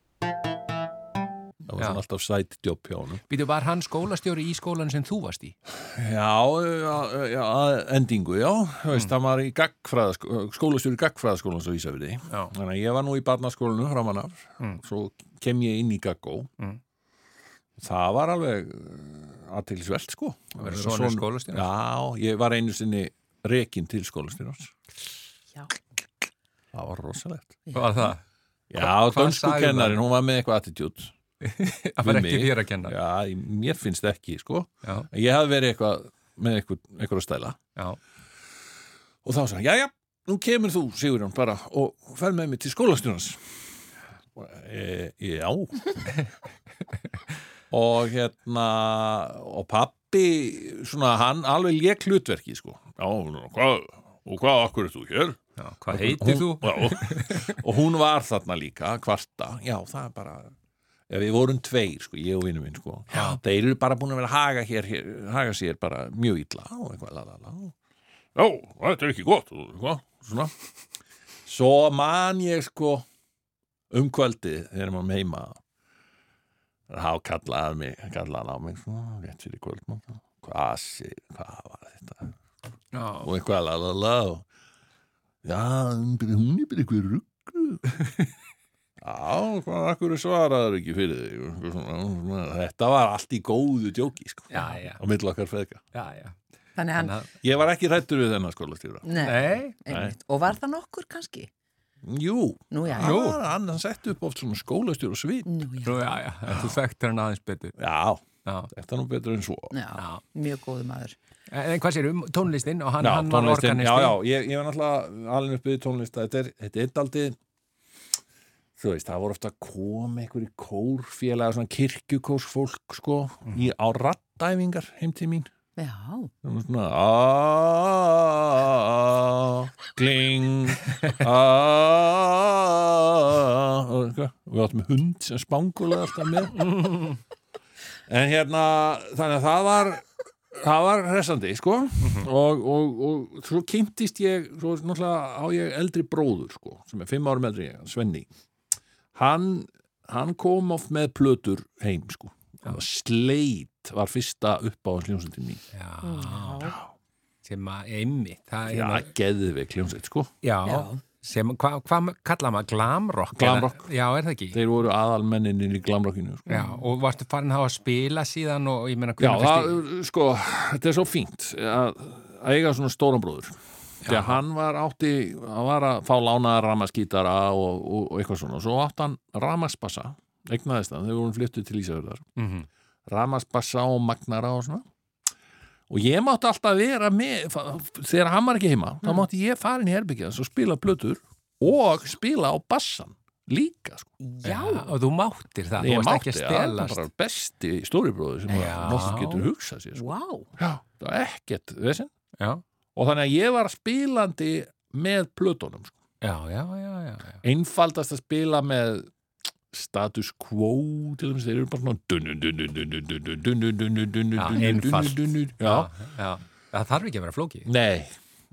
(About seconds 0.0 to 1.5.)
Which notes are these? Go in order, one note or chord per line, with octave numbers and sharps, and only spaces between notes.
F3
E3
E3
G3